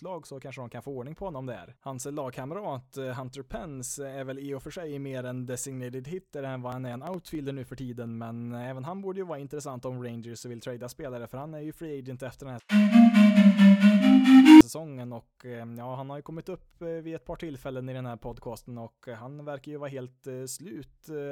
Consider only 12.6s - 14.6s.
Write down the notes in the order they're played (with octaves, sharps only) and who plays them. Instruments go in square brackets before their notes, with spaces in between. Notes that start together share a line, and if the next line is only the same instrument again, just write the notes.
[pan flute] G#3
A#3
G#3
G3
G3
G#3
C4
C4
D#4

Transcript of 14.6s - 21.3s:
säsongen och eh, ja, han har ju kommit upp eh, vid ett par tillfällen i den här podcasten och han verkar ju vara helt slut